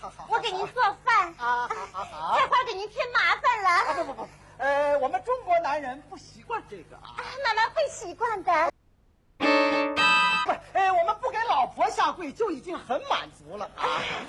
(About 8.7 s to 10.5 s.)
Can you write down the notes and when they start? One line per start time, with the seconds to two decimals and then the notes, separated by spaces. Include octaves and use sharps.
9.38 D4 D#4 A4 C#5
9.95 A5 B5 D#6 E6 G6